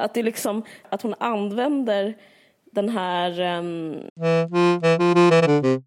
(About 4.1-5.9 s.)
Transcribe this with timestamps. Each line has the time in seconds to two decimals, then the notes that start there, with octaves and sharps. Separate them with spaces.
4.19 E3
4.51 F3
4.83 E3
4.99 F3
5.15 F3
5.31 E3
5.42 E3
5.47 D3
5.63 C3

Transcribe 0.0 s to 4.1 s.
Att det är liksom, att hon använder den här eh,